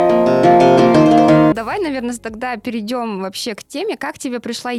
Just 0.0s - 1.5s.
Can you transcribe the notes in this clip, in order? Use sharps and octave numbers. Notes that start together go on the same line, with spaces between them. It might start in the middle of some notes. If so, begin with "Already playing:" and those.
Already playing: F3 C4 A#4 C5 D#5
A#3
C3
F3 A#3
C3 F5
F3 A#3 C5
D#3 C5
C5
A#3
C5
D#3 F5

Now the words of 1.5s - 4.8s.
давай, наверное, тогда перейдем вообще к теме, как тебе пришла